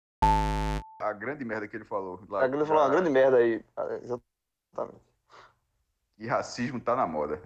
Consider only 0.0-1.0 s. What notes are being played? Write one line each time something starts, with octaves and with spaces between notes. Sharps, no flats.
G#1 A5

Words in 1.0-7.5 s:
a, a grande merda que ele falou. lá, A grande falou uma grande merda aí. Exatamente. E racismo tá na moda.